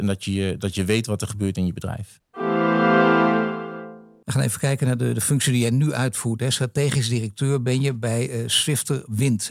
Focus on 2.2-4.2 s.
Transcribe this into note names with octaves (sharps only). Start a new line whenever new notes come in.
E3 A3 B3 G4 C5 F5